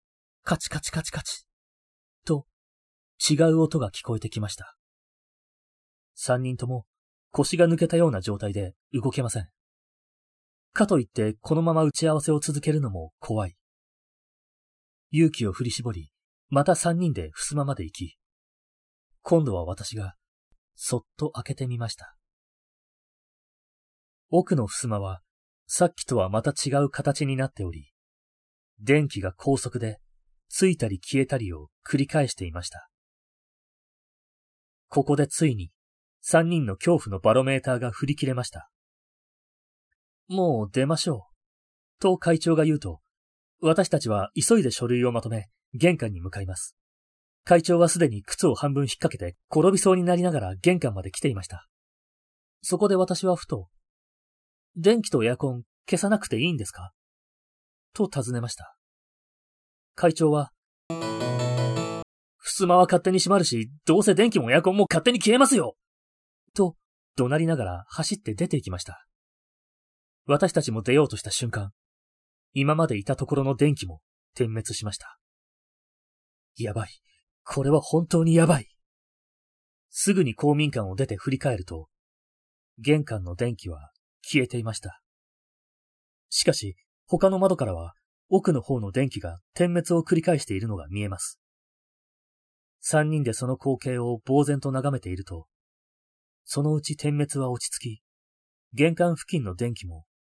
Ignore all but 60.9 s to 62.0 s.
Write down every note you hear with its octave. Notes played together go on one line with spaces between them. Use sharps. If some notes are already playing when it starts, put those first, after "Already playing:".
Already playing: E3
A2 B4
B2 B4
B2 A4
A2 B4
E3 A4